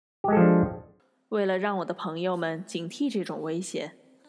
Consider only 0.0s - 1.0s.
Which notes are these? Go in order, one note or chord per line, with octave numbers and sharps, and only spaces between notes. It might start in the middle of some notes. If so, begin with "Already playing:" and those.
F3 G#3 D4 G4 A4